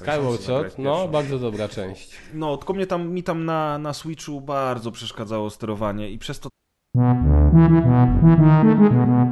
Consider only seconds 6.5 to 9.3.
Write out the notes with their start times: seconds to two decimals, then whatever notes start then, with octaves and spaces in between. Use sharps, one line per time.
6.95 B2
7.21 D2
7.52 E3
7.68 E3
7.84 B2
8.08 F#1
8.22 E3
8.38 D#3
8.63 A3
8.78 G#3
8.91 B2
9.05 B2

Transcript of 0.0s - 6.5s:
Skyward Sword, no bardzo dobra część. No, tylko mnie tam, mi tam na, na Switchu bardzo przeszkadzało sterowanie i przez to